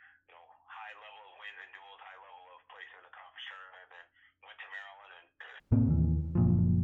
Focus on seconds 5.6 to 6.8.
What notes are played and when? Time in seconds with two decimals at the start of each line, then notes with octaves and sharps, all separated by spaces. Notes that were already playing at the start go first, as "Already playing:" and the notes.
5.72 A2 C3 A#3 C4
5.88 D#2 E3
6.35 F#1 A#2 F3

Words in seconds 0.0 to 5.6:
you know high level of wins and duels, high level of placing in the conference tournament. Then went to Maryland and